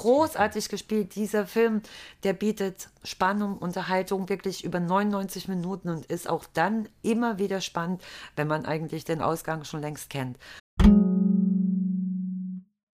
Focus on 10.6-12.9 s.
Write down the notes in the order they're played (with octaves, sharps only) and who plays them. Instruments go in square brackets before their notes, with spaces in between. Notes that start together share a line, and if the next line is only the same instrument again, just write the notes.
[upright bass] F#3 G#3